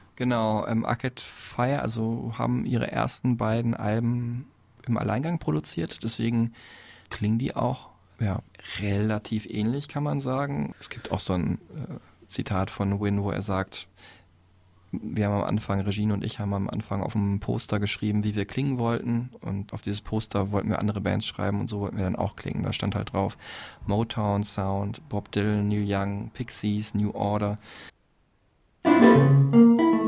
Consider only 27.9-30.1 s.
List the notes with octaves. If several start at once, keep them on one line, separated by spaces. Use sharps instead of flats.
C4 D4 E4 F4
A#3 C4 G4 A4 B4
C#3
A#3
E4
A3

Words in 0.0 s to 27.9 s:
Genau, ähm, Arcade Fire, also haben ihre ersten beiden Alben im Alleingang produziert, deswegen klingen die auch ja, relativ ähnlich, kann man sagen. Es gibt auch so ein äh, Zitat von Win, wo er sagt, wir haben am Anfang, Regine und ich haben am Anfang auf einem Poster geschrieben, wie wir klingen wollten und auf dieses Poster wollten wir andere Bands schreiben und so wollten wir dann auch klingen. Da stand halt drauf Motown Sound, Bob Dylan, Neil Young, Pixies, New Order,